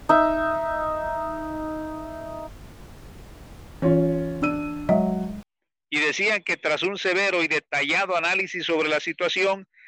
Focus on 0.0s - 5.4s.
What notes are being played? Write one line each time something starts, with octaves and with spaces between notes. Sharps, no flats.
D#4 E5
E3 C#4 F4
D4 E6 D#7
F#3 G#3 D#5 E5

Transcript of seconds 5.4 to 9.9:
y decían que tras un severo y detallado análisis sobre la situación,